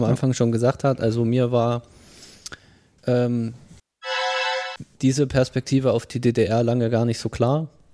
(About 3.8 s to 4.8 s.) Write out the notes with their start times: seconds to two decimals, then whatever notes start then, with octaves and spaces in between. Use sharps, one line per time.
4.00 C5 F#5 A5 B5 E6 G#6